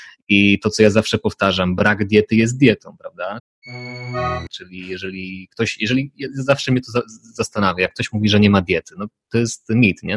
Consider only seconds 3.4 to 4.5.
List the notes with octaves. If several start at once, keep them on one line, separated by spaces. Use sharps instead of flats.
B2 C#7
E2 F#4 D#5 B6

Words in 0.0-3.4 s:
i to, co ja zawsze powtarzam, brak diety jest dietą, prawda?